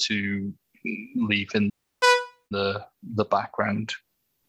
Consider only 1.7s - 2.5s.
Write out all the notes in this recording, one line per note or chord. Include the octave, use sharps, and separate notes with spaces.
B4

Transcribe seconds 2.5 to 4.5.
the the background